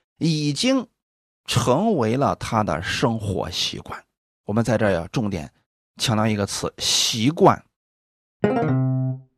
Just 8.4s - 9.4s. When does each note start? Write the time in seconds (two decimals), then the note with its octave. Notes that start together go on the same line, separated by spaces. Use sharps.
8.44 G#3
8.50 C4
8.56 A#3
8.62 D#3
8.68 C3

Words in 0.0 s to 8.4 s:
已经成为了他的生活习惯。我们在这要重点强调一个词：习惯，